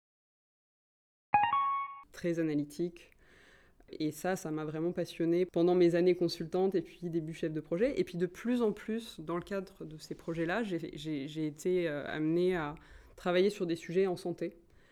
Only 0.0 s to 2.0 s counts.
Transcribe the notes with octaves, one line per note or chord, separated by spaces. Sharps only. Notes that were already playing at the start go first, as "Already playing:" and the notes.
G#5
A#5
C#6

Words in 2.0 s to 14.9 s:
très analytique, et ça, ça m'a vraiment passionnée pendant mes années consultantes et puis début chef de projet. Et puis de plus en plus, dans le cadre de ces projets-là, j'ai été euh, amenée à travailler sur des sujets en santé.